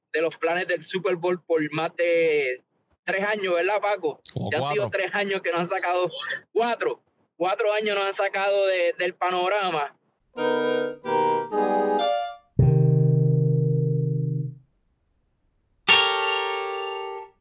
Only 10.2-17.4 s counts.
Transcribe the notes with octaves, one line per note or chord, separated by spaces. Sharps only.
D3 B3 D#4 A#4 B4
B2 D#3 A#3 G4 B4 A#5
G3 G#3 B3 D#4 G#4
D5 F5
C3 D#3
G4 A4 A#4 C#5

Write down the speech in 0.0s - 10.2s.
de, los planes del Super Bowl por más de tres años, ¿verdad, Paco? ya han sido tres años que nos han sacado, cuatro, cuatro años nos han sacado de, del panorama.